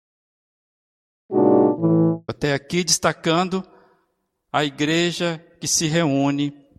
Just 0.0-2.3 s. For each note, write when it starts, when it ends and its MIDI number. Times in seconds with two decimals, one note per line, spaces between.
1.33 1.69 46
1.33 1.69 49
1.33 1.69 56
1.33 1.69 62
1.33 1.69 63
1.33 1.69 66
1.79 2.10 45
1.79 2.10 52